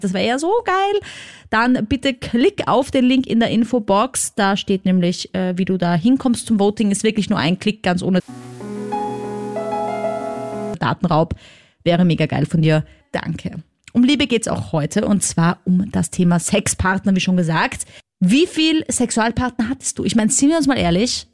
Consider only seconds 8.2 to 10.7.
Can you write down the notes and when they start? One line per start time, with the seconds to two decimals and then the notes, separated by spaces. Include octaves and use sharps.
8.28 B2
8.44 B2
8.60 G#3
8.76 B3
8.92 B2 G#5
9.08 B2
9.24 G#3
9.41 B3
9.56 B2 E5
9.72 B2 G#5
9.88 G#3 F5
10.04 B3 E5
10.20 B2
10.36 B2
10.52 G#3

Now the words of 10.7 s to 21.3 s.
Datenraub. Wäre mega geil von dir. Danke. Um Liebe geht's auch heute und zwar um das Thema Sexpartner, wie schon gesagt. Wie viel Sexualpartner hattest du? Ich meine, sind wir uns mal ehrlich,